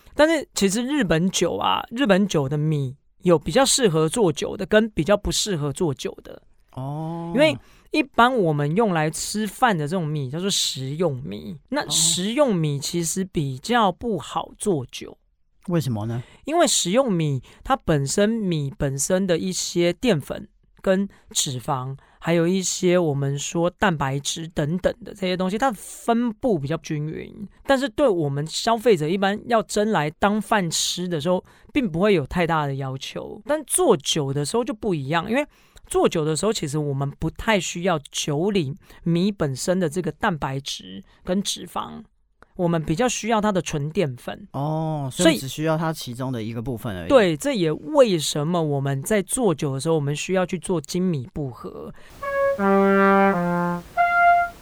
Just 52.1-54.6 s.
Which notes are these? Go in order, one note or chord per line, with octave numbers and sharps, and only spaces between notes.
C#5
G3
F3
F5